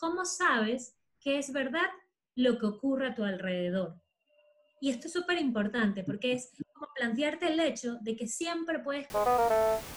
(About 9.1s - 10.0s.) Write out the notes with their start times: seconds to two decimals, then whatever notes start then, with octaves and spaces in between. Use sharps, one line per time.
9.14 G#3
9.26 B3
9.38 A#3
9.50 A3